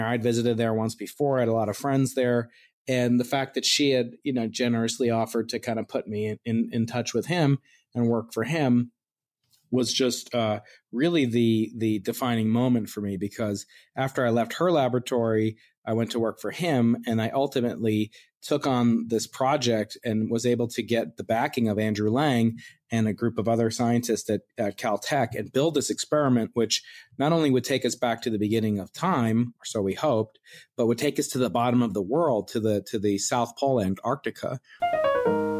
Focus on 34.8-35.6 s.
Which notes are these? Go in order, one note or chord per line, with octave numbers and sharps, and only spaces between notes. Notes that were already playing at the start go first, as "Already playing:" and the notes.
F5
D#5
C#5
B4
G#2 A#4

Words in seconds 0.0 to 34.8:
I'd visited there once before. I had a lot of friends there and the fact that she had you know generously offered to kind of put me in, in, in touch with him and work for him was just uh, really the the defining moment for me because after I left her laboratory, I went to work for him, and I ultimately took on this project and was able to get the backing of Andrew Lange and a group of other scientists at, at Caltech and build this experiment, which not only would take us back to the beginning of time, or so we hoped, but would take us to the bottom of the world, to the to the South Pole, Antarctica,